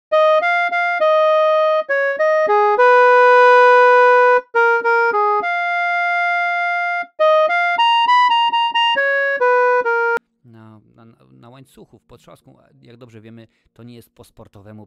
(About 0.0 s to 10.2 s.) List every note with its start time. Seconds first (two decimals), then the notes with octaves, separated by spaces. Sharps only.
0.12 D#5
0.42 F5
0.72 F5
1.00 D#5
1.89 C#5
2.19 D#5
2.48 G#4
2.78 B4
4.55 A#4
4.84 A#4
5.13 G#4
5.43 F5
7.20 D#5
7.49 F5
7.79 A#5
8.08 B5
8.30 A#5
8.53 A#5
8.74 A#5
8.96 C#5
9.40 B4
9.85 A#4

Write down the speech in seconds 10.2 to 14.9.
na, na, na łańcuchu, w potrzasku. Jak dobrze wiemy, to nie jest po sportowemu.